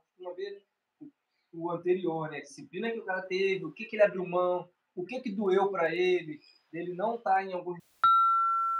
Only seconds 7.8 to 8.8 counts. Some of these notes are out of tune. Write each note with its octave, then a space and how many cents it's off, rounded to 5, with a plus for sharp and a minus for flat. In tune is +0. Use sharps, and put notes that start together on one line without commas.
E6 +40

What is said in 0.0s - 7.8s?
Costumam ver o, anterior, né? A disciplina que o cara teve, o que, que ele abriu mão, o que, que doeu para ele, dele não estar tá em alguns